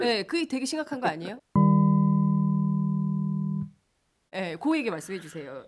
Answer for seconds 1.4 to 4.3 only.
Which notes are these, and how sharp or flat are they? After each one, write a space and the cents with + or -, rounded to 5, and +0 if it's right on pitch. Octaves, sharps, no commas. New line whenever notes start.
D#3 +0 G3 +0 B5 +35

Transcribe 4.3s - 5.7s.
예, 그 얘기 말씀해 주세요.